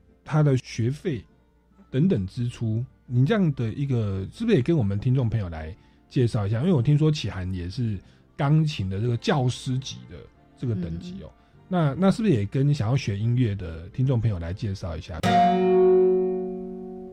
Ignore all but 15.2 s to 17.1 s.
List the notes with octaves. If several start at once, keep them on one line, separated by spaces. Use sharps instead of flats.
F#3 A#3